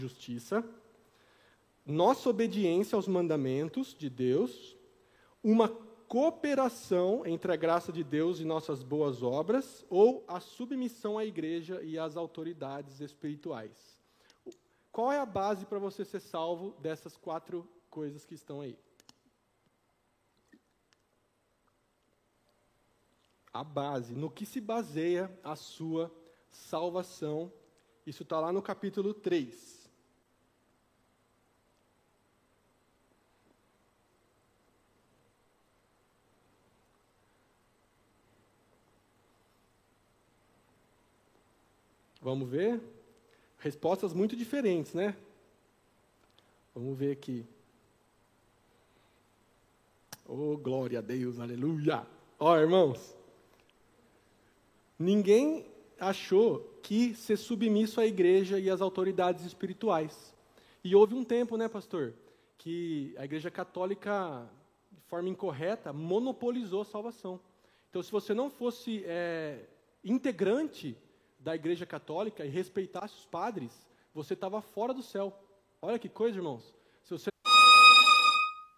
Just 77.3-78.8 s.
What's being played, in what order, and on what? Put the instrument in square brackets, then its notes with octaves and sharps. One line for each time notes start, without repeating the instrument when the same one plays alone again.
[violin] D#6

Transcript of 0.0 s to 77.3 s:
justiça, nossa obediência aos mandamentos de Deus, uma cooperação entre a graça de Deus e nossas boas obras, ou a submissão à igreja e às autoridades espirituais. Qual é a base para você ser salvo dessas quatro coisas que estão aí? A base, no que se baseia a sua salvação. Isso está lá no capítulo 3. Vamos ver? Respostas muito diferentes, né? Vamos ver aqui. Oh, glória a Deus, aleluia. Ó, oh, irmãos, ninguém achou que ser submisso à igreja e às autoridades espirituais. E houve um tempo, né, pastor, que a igreja católica, de forma incorreta, monopolizou a salvação. Então, se você não fosse é, integrante da Igreja Católica e respeitasse os padres, você estava fora do céu. Olha que coisa, irmãos. Se você